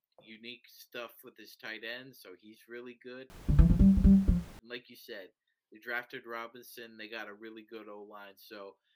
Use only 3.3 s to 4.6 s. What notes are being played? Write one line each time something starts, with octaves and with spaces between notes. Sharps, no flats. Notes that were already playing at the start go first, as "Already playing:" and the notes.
D3
E3
F3
G3
F3
G3
F3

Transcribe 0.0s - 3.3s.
unique stuff with his tight end, so he's really good.